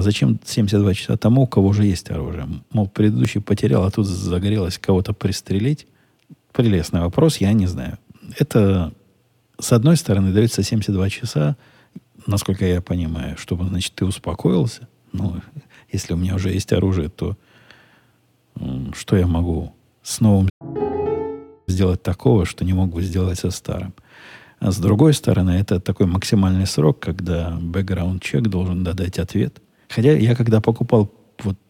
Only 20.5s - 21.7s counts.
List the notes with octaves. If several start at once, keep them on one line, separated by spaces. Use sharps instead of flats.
C#3 E3
G#4
F2 G4
G#4
C#3 E3
A4